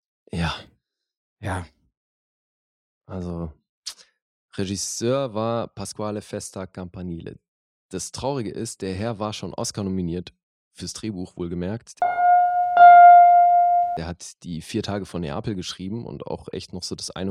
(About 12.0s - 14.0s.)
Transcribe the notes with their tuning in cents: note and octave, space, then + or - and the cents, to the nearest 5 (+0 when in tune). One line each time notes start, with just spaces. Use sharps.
F5 +35
F5 +10